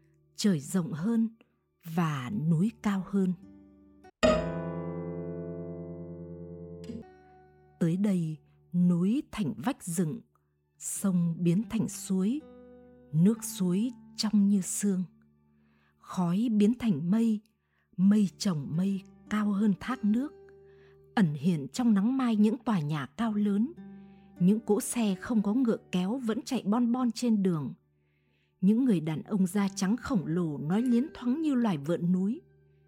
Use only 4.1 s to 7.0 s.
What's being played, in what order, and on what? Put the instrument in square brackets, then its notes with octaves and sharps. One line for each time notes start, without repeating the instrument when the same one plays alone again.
[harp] F2 E3 [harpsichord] D#5